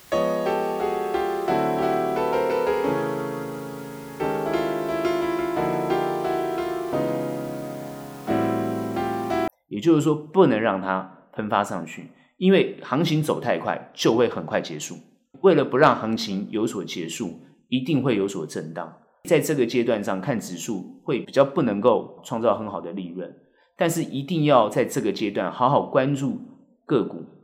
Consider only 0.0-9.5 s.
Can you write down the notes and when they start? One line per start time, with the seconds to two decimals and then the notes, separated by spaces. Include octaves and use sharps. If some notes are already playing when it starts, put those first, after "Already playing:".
0.12 F3 G#3 B3 C#5 D#5
0.46 G4 A4
0.80 F#4 G#4
1.14 F4 G4
1.48 D3 F#3 A3 C4 E4 F#4
1.78 G4
1.82 E4 F#4
2.16 A4 B4
2.33 A#4 C5
2.50 A4 B4
2.67 G#4 A#4
2.84 C#3 E3 A3 C#4
4.20 D#3 G#3 C#4 G4 A4
4.46 E4
4.53 F4
4.89 E4
5.05 F4
5.21 E4
5.39 F4
5.56 D3 F3 A#3 D#4 E4 F#4
5.90 F4 G4
6.24 E4 F#4
6.58 F4
6.92 C#3 E3 G#3 B3 D#4
8.27 A2 E3 G3 C4 E4 F#4
8.96 F4 G4
9.30 E4 F#4